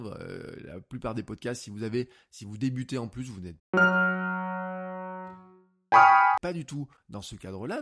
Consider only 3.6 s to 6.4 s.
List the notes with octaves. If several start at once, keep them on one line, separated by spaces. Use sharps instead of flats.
F#3 F6
G5 G#5 B5 C#6 D#6 F6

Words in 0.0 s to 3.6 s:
Euh, la plupart des podcasts, si vous avez, si vous débutez en plus, vous n'êtes